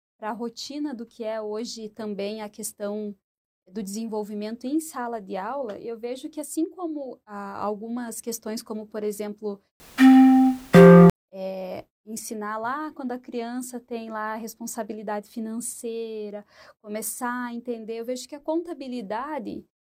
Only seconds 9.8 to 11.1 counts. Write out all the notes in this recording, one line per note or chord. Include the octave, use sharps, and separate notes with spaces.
C4
F3 G4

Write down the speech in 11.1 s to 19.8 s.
é, ensinar lá quando a criança tem lá responsabilidade financeira, começar a entender, eu vejo que a contabilidade